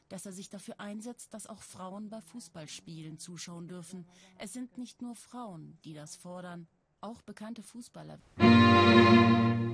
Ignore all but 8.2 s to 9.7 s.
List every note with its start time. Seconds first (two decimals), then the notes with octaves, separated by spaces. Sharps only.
8.39 G2 A#2 F4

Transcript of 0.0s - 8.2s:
dass er sich dafür einsetzt, dass auch Frauen bei Fußballspielen zuschauen dürfen. Es sind nicht nur Frauen, die das fordern, auch bekannte Fußballer